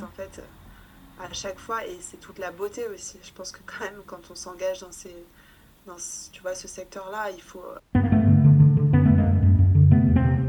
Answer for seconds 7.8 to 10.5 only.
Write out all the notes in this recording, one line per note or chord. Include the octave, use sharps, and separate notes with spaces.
G2 B3
A#3
G2 A3 B3
D3
D3
D3
D3
F#2 B3 C#4
F#2 A3 B3
G#3 A#3
F#2
F#2
F#2
D3
C3 A3 B3
E2
A#3 C4
C3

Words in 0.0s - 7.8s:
Mhm. En fait, à chaque fois et c'est toute la beauté aussi. Je pense que quand même quand on s'engage dans ces dans tu vois ce secteur-là, il faut